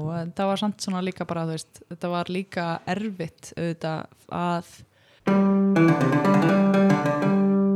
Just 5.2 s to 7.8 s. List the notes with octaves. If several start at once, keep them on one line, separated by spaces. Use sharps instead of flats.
G3
E3
D3
C3
D3
G3
D3
E3
G3
G3
D3
D3
G3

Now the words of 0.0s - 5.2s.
það var samt svona líka bara, veist, þetta var líka erfitt auðvitað að